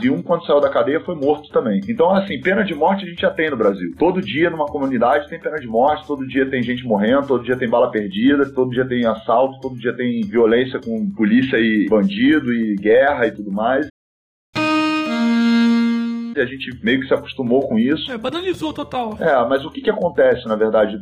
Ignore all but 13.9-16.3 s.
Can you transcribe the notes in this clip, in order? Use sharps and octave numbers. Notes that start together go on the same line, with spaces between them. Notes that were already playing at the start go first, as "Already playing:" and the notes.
D#4
A#3